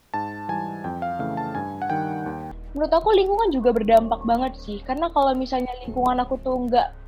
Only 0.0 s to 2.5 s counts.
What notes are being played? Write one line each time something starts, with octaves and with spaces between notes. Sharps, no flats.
G#2 A5
E3 G3 G#5
F2 G5
F5
C#3 E3 A3 F5
A5
G2 G#5
F#5
D#3 G3 G5
D#2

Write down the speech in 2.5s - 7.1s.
Menurut aku lingkungan juga berdampak banget sih. Karena kalau misalnya lingkungan aku tuh nggak